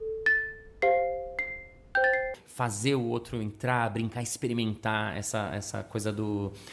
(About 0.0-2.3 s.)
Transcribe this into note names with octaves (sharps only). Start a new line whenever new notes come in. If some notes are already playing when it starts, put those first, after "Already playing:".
Already playing: A4
A6
G4 C5 F5 C7
C7
C5 G5 G6
A6
C7